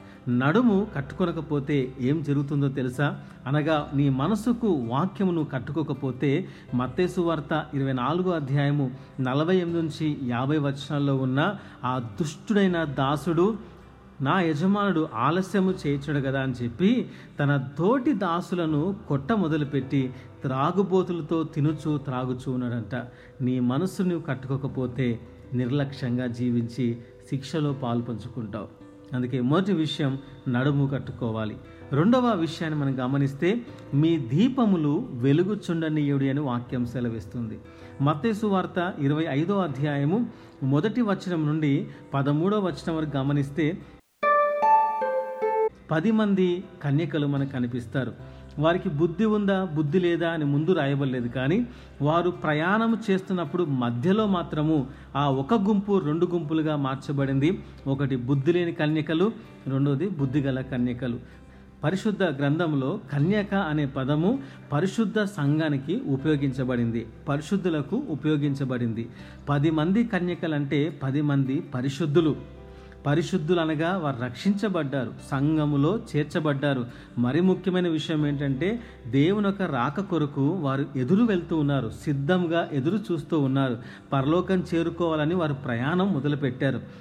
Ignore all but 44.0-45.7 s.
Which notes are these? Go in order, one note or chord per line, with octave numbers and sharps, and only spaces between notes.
D5
A5
C5
A4